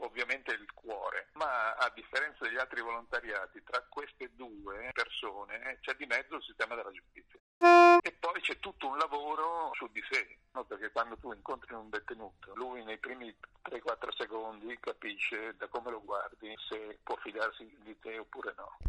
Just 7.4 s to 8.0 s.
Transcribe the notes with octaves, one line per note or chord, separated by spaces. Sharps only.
F4